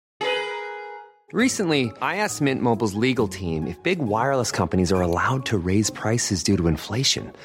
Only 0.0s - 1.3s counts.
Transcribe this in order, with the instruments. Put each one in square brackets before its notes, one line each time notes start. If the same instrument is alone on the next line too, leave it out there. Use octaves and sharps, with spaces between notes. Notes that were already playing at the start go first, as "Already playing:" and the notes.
[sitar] G#4 A#4 B4